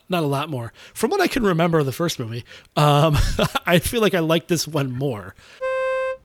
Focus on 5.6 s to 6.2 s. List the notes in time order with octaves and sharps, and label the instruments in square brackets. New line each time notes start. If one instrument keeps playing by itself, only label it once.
[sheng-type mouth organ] C5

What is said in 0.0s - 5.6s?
Not a lot more. From what I can remember of the first movie, um, I feel like I liked this one more.